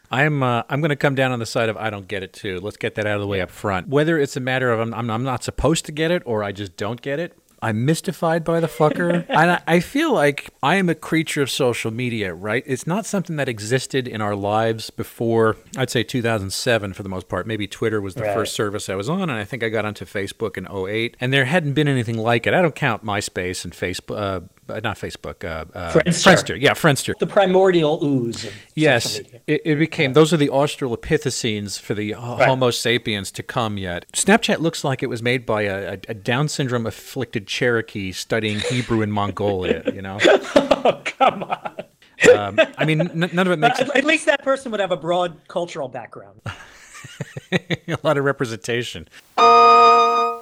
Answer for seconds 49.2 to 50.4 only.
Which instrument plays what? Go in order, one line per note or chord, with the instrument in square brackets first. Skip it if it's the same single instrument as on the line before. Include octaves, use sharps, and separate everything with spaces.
[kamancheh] A#3 D#6